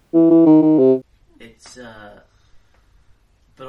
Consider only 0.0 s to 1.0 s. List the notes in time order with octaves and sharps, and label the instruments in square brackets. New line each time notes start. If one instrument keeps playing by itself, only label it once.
[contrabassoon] E3
E3
D#3
D#3
C3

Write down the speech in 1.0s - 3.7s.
It's uh." But